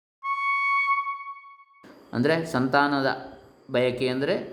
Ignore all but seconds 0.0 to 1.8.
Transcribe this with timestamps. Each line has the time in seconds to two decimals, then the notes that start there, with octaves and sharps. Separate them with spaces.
0.24 C#6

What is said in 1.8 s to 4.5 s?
ಅಂದರೆ ಸಂತಾನದ ಬಯಕೆ ಅಂದರೆ